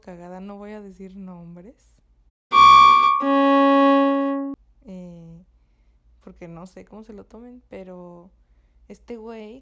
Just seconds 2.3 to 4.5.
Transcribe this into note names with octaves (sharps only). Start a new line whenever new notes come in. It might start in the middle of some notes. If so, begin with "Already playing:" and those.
C#6 D6
C#4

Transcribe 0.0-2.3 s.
cagada. No voy a decir nombres.